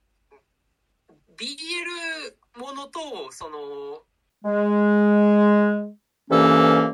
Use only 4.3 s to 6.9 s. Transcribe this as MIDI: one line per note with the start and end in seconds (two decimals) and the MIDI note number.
4.45 5.90 56
6.31 6.90 36
6.31 6.90 43
6.31 6.90 52
6.31 6.90 58
6.31 6.90 61
6.31 6.90 69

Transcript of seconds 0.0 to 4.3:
BL ものと、その、